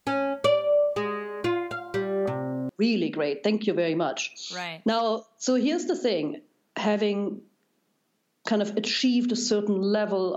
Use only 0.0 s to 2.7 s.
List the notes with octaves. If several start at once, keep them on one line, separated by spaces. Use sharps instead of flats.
C#4
D5
G#3
F4
F5
G3
C3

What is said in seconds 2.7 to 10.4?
really great. Thank you very much. Right. Now, so here's the thing having kind of achieved a certain level